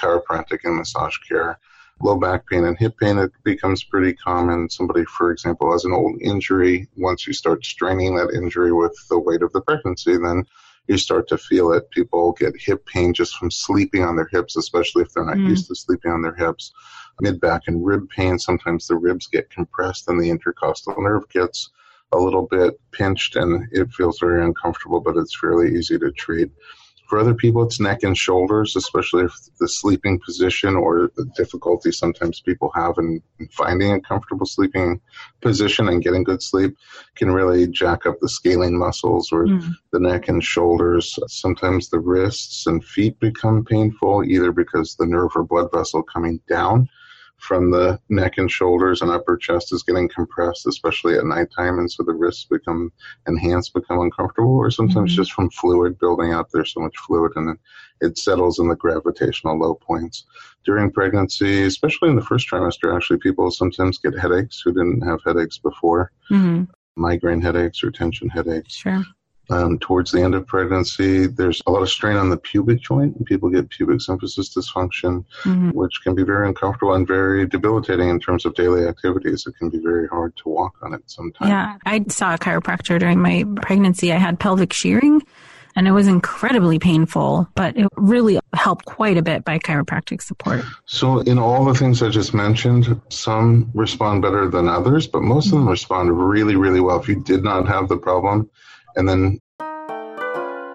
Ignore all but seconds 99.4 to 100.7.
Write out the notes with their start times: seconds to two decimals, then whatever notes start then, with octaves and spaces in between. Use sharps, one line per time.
99.60 D#4
99.89 A3 G5
100.17 B4 D5
100.34 C#4 F4 G#5 B5